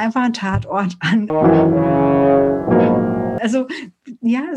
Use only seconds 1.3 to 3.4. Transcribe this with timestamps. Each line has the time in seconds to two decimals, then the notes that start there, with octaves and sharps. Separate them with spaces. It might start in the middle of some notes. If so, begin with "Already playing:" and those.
Already playing: D#3
1.41 G#1 F#2 E3
1.73 C#3
2.67 A#1 G#2 B2 F#3 A#3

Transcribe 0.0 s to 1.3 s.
einfach einen Tatort an?